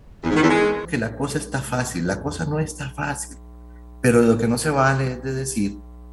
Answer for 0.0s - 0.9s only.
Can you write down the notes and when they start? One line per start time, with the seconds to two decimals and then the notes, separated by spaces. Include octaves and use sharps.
0.23 E2
0.30 G#2
0.36 D#3
0.43 E2
0.49 G#3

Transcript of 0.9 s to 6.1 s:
que la cosa está fácil, la cosa no está fácil, pero lo que no se vale es de decir